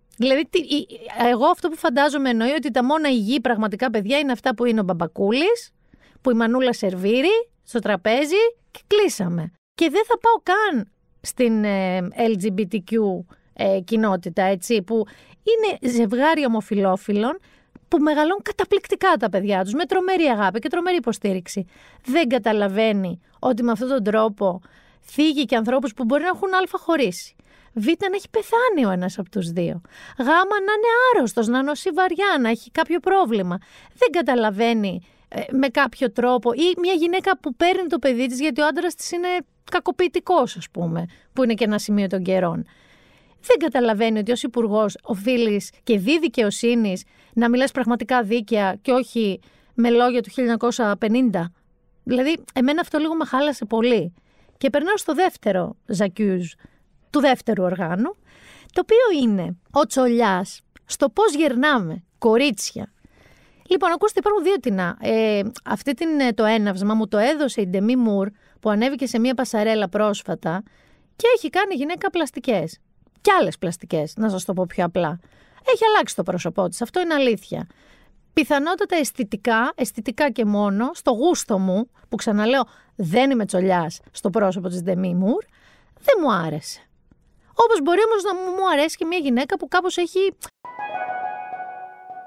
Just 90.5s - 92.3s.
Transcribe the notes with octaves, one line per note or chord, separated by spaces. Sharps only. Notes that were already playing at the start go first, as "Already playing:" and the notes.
B5
G#5
D#5
F#5
F#5
G#5
F#5
F#5